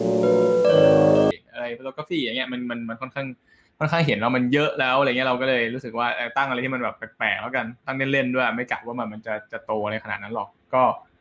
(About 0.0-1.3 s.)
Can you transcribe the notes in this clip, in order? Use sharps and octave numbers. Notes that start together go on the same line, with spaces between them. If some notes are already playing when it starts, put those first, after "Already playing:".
Already playing: A#1 A#2 F#3 A3
B4
D5
G#1 G#2 D#3 C#5
D5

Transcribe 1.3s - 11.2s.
อะไรฟโตกราฟีอย่างเงี้ยมันมันมันค่อนข้างค่อนข้างเห็นเรามันเยอะแล้วอะไรเงี้ยเราก็เลยรู้สึกว่าตั้งอะไรที่มันแบบแปลกๆแล้วกันตั้งเล่นๆด้วยไม่กะว่ามันมันจะจะโตในขนาดนั้นหรอกก็